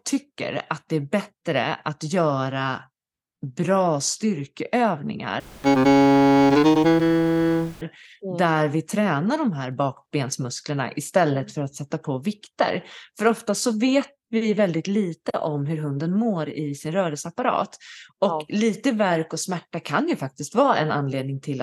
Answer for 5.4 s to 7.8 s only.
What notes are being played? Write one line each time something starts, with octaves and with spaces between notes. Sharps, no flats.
C#3
C3
C#3
C#3
D3
D#3
D#3
E3
E3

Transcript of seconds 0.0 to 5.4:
tycker att det är bättre att göra bra styrkeövningar